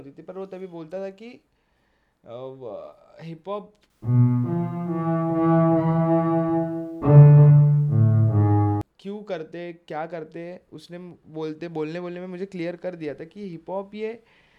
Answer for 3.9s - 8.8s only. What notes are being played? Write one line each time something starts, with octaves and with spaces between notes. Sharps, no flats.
B2
F3
E3
E3
E3
D3
A2
G#2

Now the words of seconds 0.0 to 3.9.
होती थी पर वो तभी बोलता था कि हिप हॉप